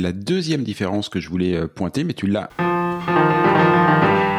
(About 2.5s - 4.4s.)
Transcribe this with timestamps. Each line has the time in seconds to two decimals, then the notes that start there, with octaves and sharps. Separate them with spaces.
2.59 F3
3.08 F3
3.16 D#3
3.30 F3
3.44 G2 G3
3.55 D#3
3.59 F3
3.73 F3
3.88 D#3
4.02 G2 G3